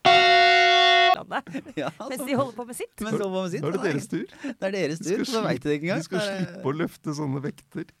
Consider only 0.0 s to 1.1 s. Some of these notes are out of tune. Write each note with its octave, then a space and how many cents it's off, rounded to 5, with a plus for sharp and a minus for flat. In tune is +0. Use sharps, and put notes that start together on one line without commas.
F#4 +0 F5 -10